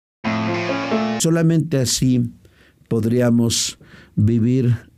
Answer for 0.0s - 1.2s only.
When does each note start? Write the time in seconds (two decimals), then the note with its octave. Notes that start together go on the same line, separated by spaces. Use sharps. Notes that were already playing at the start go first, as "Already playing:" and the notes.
0.25 F2 A2
0.47 F3
0.54 A2
0.69 C#4
0.83 A#2
0.91 A3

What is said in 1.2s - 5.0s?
solamente así podríamos vivir